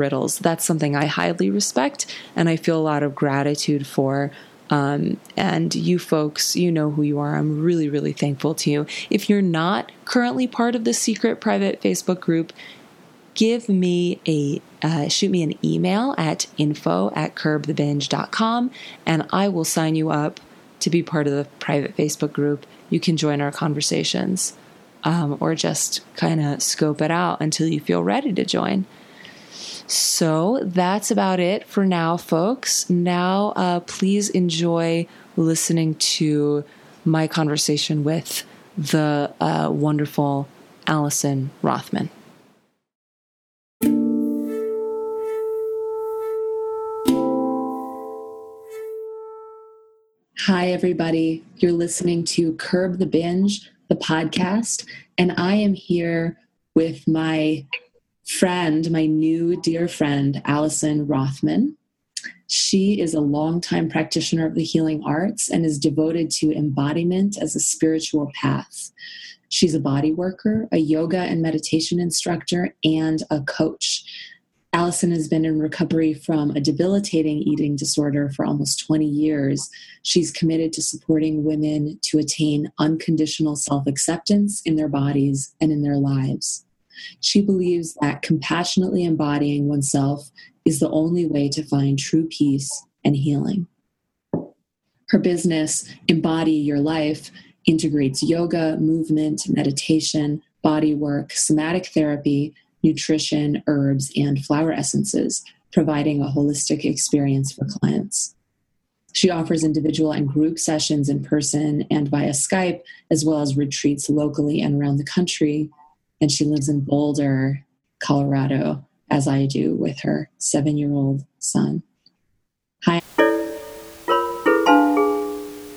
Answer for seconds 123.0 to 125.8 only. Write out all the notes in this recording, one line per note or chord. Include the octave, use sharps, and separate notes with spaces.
E4 A4 C#5 D5
F4 A#4 C#5 B5
E4 G#4 A4 B4
D4 B4 F5 A5 C6
G#4